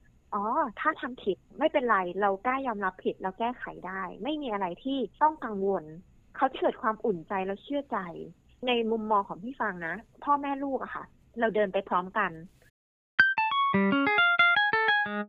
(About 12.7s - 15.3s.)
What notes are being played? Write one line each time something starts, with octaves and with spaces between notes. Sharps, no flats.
G6
A5
C#6
G3
C#4
G#4
F5
F5
G#5
A4
G#5
G#3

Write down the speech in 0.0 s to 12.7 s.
อ๋อถ้าทำผิดไม่เป็นไร เรากล้ายอมรับผิด เราแก้ไขได้ ไม่มีอะไรที่ต้องกังวลเขาเกิดความอุ่นใจแล้วเชื่อใจในมุมมองของพี่ฟังนะ พ่อแม่ลูกอะค่ะเราเดินไปพร้อมกัน